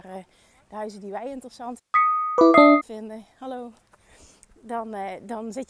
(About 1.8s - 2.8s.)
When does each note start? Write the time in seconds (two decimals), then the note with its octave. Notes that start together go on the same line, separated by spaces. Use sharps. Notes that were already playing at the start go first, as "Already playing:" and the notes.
1.94 D#6 B6 C#7
2.38 E4 B4 D6
2.54 D4 E5 D#6 C7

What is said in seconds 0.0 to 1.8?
uh, de huizen die wij interessant